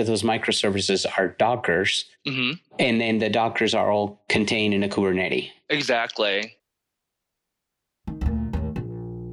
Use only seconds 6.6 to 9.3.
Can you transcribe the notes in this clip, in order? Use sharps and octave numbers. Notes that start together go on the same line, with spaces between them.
D#3
D2 A#2
D#2 A2
A#1